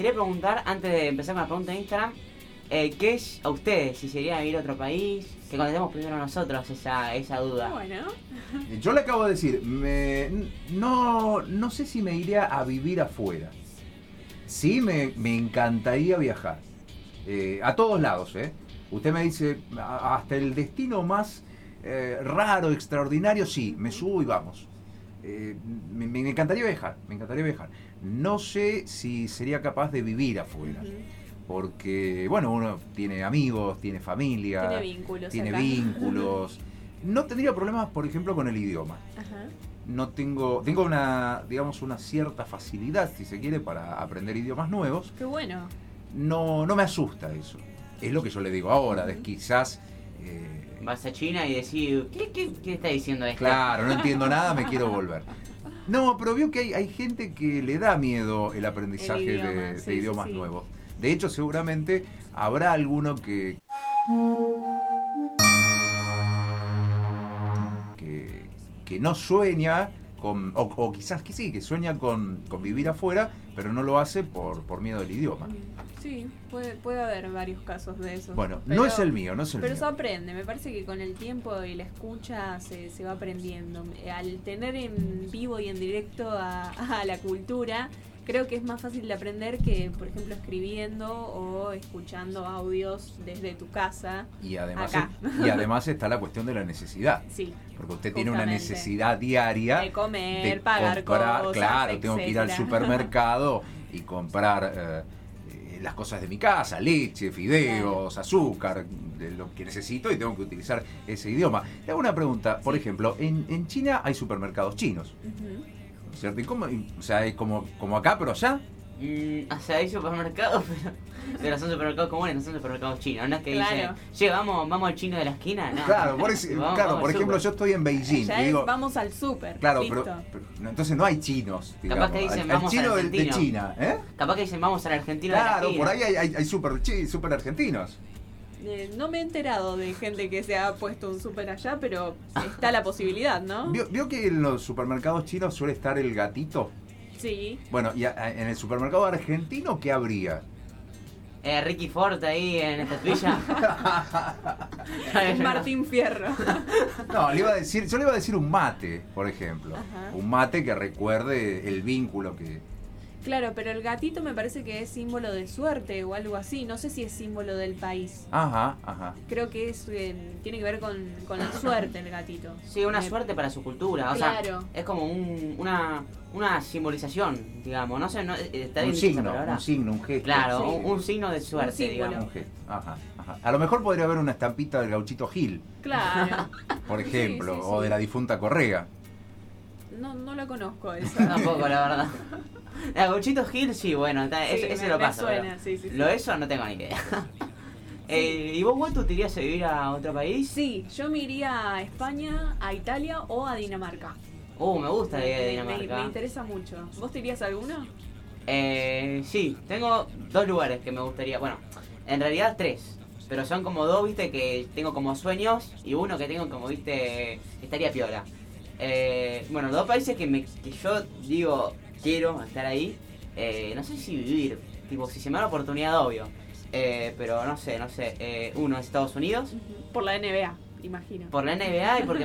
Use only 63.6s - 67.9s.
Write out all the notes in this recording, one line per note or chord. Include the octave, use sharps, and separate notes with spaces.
G#5
A#3
A#4
G5
D4
G#2 D#5 D6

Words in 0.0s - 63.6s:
quería preguntar, antes de empezar con la pregunta de Instagram, eh, ¿qué es a ustedes? Si sería vivir a otro país, que contestemos primero nosotros esa, esa duda. Bueno, Yo le acabo de decir, me- no, no sé si me iría a vivir afuera. Sí, me, me encantaría viajar. Eh, a todos lados, ¿eh? Usted me dice, "A- hasta el destino más eh, raro, extraordinario, sí, me subo y vamos. Eh, me, me encantaría viajar, me encantaría viajar. No sé si sería capaz de vivir afuera. Porque, bueno, uno tiene amigos, tiene familia, Tiene vínculos tiene acá. vínculos. No tendría problemas, por ejemplo, con el idioma. Ajá. No tengo, tengo una, digamos, una cierta facilidad, si se quiere, para aprender idiomas nuevos. Qué bueno. No, no me asusta eso. Es lo que yo le digo ahora, de quizás, eh, Vas a China y decís, ¿qué, qué, qué está diciendo esto? claro, no entiendo nada, me quiero volver. No, pero veo que hay, hay gente que le da miedo el aprendizaje El idioma, de, de sí, sí, idiomas sí. nuevos. De hecho, seguramente habrá alguno que,